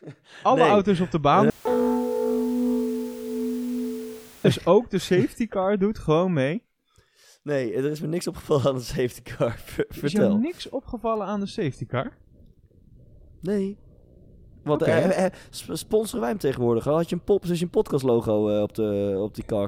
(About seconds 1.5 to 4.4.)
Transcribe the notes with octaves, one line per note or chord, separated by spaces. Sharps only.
B3 A4